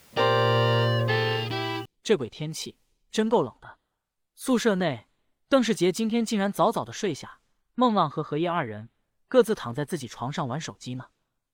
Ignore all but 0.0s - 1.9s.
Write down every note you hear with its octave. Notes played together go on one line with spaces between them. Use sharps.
A#2 G4 A#4 C5 D5
G#4 A4 G5
E4 G4